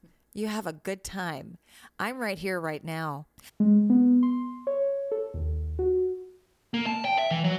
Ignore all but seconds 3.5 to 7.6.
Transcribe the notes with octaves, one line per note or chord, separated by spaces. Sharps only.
G#3
B3
C6
C#5
A4
D#2
F#4
A#3
A5
G5
E5
E3
F#3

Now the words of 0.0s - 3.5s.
You have a good time. I'm right here right now.